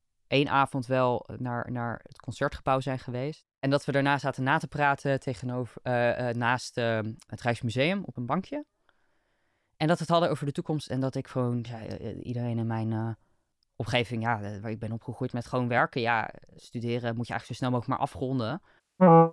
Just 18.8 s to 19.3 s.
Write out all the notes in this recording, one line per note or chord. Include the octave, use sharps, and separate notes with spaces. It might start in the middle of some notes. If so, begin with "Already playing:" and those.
F#3
E3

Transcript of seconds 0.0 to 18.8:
één avond wel naar, naar het concertgebouw zijn geweest. En dat we daarna zaten na te praten tegenover, uh, naast het Rijksmuseum op een bankje. En dat we het hadden over de toekomst. En dat ik gewoon, ja, iedereen in mijn omgeving, ja, waar ik ben opgegroeid met gewoon werken. Ja, studeren moet je eigenlijk zo snel mogelijk maar afronden.